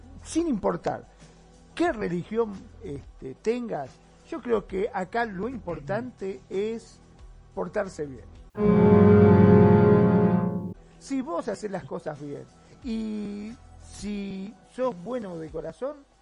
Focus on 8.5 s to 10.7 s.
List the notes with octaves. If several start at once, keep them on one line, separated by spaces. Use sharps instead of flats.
A#1 G2 C#3 F3 F#3 G#3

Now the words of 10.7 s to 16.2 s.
Si vos haces las cosas bien y si sos bueno de corazón,